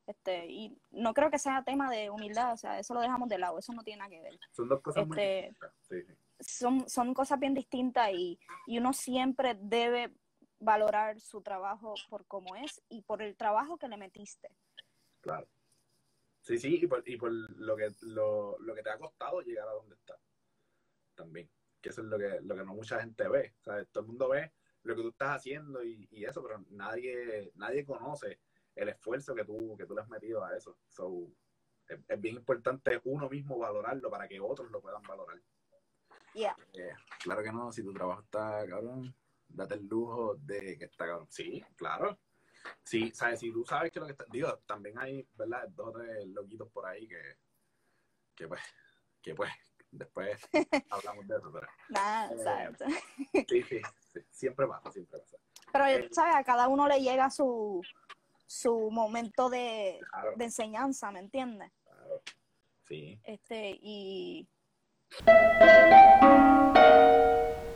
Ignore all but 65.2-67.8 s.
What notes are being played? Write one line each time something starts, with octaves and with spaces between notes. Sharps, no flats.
E5
E4 C5 E5
G5
C#4 D#4
A#4 D#5 F#5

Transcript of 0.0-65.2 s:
Este, y no creo que sea tema de humildad, o sea, eso lo dejamos de lado, eso no tiene nada que ver. Son dos cosas muy este- distintas. Sí, sí. son, son cosas bien distintas y, y uno siempre debe valorar su trabajo por cómo es y por el trabajo que le metiste. Claro. Sí, sí, y por, y por lo, que, lo, lo que te ha costado llegar a donde estás. También. Que eso es lo que, lo que no mucha gente ve. ¿sabes? Todo el mundo ve lo que tú estás haciendo y, y eso, pero nadie, nadie conoce el esfuerzo que tú, que tú le has metido a eso. So, es, es bien importante uno mismo valorarlo para que otros lo puedan valorar. Yeah. Eh, claro que no, si tu trabajo está cabrón, date el lujo de que está cabrón. Sí, claro. Sí, sabes, si tú sabes que lo que está, digo, también hay, ¿verdad? Dos o tres loquitos por ahí que, que pues, que pues, después hablamos de eso, pero Nada, Eh, ¿sabes? sí, sí, sí, siempre pasa, siempre pasa. Pero, ¿sabes? A cada uno le llega su, su momento de, Claro, de enseñanza, ¿me entiendes? claro. Sí, Este, y